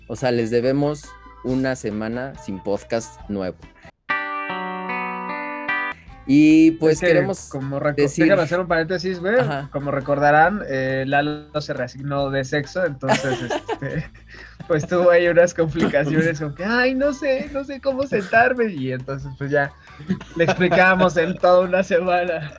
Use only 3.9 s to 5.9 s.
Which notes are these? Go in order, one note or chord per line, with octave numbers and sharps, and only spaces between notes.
D4 G4
F#3
B3
D4
B3 G4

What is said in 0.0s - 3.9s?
O sea, les debemos una semana sin podcast nuevo.